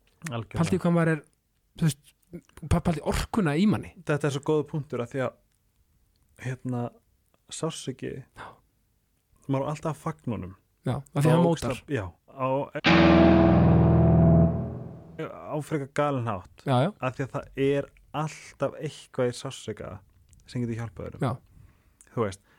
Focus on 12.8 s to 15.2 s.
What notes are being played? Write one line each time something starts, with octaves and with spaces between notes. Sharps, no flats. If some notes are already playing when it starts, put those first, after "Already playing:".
B1 E2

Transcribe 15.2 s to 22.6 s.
á frekar galin hátt. Já, já, að því að það er alltaf eitthvað í sársöka sem getur hjálpað já, þér þú veist,